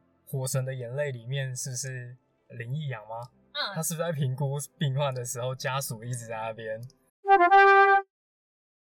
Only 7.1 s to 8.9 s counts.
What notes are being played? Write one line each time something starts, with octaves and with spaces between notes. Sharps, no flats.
G4
F4
G4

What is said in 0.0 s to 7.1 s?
《火神的眼泪》里面，是不是林奕阳吗？嗯他嗯，是不是在评估病患的时候，家属一直在那边？